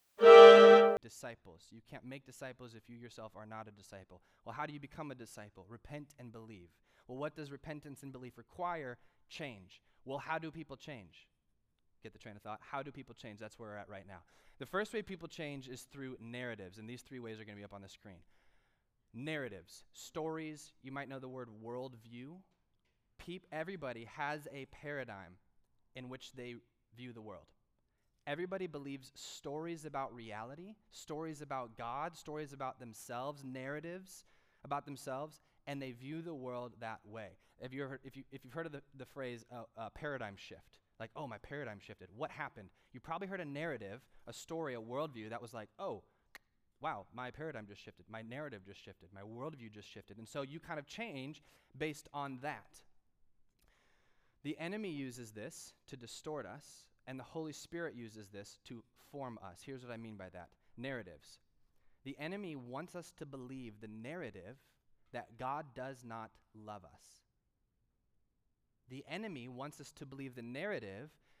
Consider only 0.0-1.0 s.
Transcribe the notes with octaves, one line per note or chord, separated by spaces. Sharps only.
G#3 A#4 D5 E5 G5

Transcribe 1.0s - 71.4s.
Disciples. You can't make disciples if you yourself are not a disciple. Well, how do you become a disciple? Repent and believe. Well, what does repentance and belief require? Change. Well, how do people change? Get the train of thought. How do people change? That's where we're at right now. The first way people change is through narratives, and these three ways are going to be up on the screen. Narratives, stories, you might know the word worldview. Peop- everybody has a paradigm in which they view the world. Everybody believes stories about reality, stories about God, stories about themselves, narratives about themselves, and they view the world that way. Have you ever, if, you, if you've heard of the, the phrase uh, uh, paradigm shift, like, oh, my paradigm shifted, what happened? You probably heard a narrative, a story, a worldview that was like, oh, wow, my paradigm just shifted, my narrative just shifted, my worldview just shifted. And so you kind of change based on that. The enemy uses this to distort us, and the Holy Spirit uses this to form us. Here's what I mean by that narratives. The enemy wants us to believe the narrative that God does not love us. The enemy wants us to believe the narrative